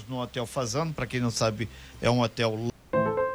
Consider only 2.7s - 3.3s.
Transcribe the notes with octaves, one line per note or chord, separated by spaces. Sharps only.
A2 E3 C5
A4
C5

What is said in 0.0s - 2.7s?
no Hotel Fazano. Para quem não sabe, é um hotel